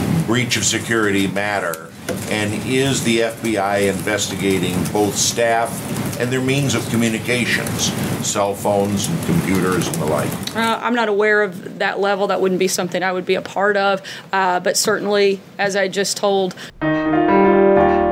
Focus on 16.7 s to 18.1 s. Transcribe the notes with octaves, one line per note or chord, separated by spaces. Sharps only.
D#3 D#4
D#3
F4
G3
F4
G3
D#2 F4